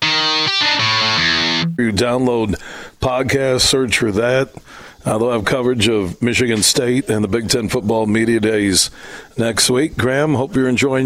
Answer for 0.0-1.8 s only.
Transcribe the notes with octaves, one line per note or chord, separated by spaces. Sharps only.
D#3
G4
D4 D#4
A2
A2
E2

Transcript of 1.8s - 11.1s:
you download podcasts, search for that. Uh, they'll have coverage of Michigan State and the Big Ten football media days next week. Graham, hope you're enjoying